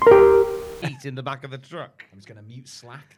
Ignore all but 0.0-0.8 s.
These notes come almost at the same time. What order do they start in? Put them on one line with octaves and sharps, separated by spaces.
C6 A#4 G4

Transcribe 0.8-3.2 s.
meat in the back of the truck. I'm just gonna mute Slack.